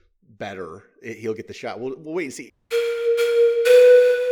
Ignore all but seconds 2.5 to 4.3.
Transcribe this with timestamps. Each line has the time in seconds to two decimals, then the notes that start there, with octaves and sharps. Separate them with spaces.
2.71 A#4
3.18 A#4
3.66 B4